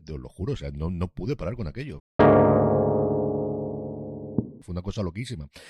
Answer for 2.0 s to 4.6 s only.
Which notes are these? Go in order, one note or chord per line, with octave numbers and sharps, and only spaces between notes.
D2 G#2 C#3 A#3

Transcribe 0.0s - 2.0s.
Te lo juro, o sea, no, no pude parar con aquello.